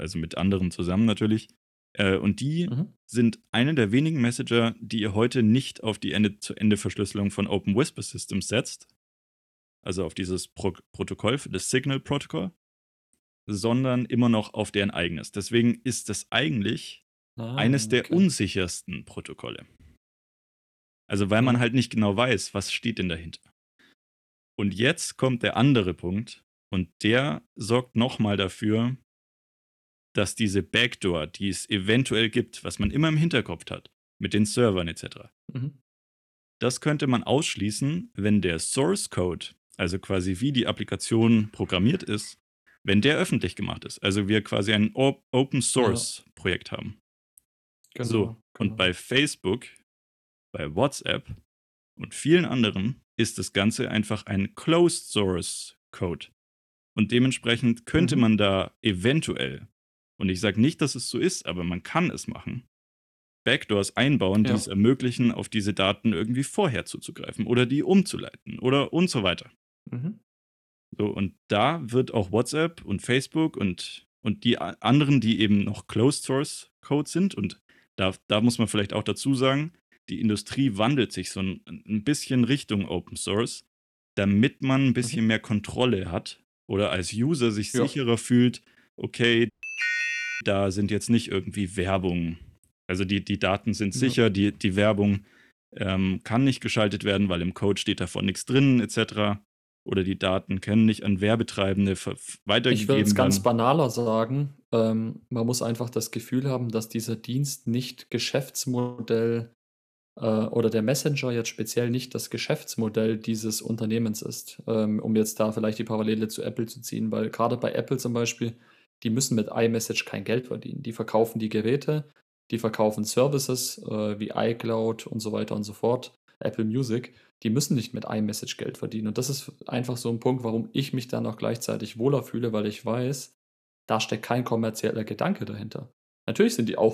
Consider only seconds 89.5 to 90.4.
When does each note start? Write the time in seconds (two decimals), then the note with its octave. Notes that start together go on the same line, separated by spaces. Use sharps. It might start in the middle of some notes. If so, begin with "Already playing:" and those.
89.63 E7
89.78 F#6 A#6 C7 D7 D#7 F7
89.99 D#7 E7